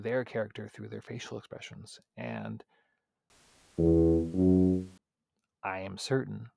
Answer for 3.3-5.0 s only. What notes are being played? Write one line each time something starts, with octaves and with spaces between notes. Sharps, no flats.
E2
F#2